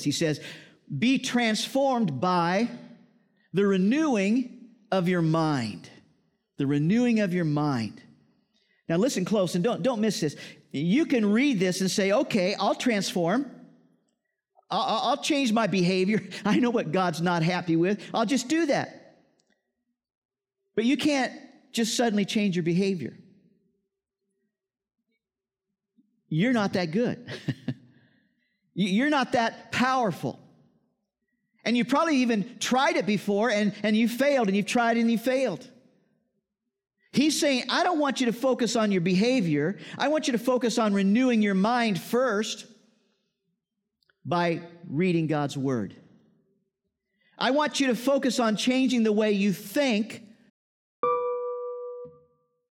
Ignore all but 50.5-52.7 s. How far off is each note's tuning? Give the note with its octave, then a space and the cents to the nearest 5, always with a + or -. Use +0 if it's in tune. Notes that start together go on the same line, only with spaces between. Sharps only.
B4 -15 D6 +0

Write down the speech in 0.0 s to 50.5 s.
He says, Be transformed by the renewing of your mind. The renewing of your mind. Now, listen close and don't, don't miss this. You can read this and say, Okay, I'll transform. I'll, I'll change my behavior. I know what God's not happy with. I'll just do that. But you can't just suddenly change your behavior. You're not that good. You're not that powerful. And you probably even tried it before and, and you failed, and you've tried and you failed. He's saying, I don't want you to focus on your behavior. I want you to focus on renewing your mind first by reading God's word. I want you to focus on changing the way you think